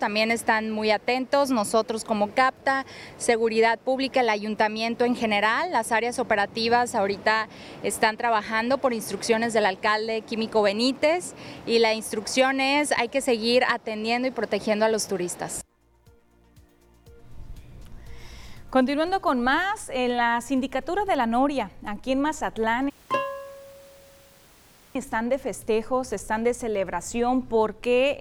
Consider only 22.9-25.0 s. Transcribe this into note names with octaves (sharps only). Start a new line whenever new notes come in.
C#5 C6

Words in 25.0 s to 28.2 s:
están de festejos, están de celebración porque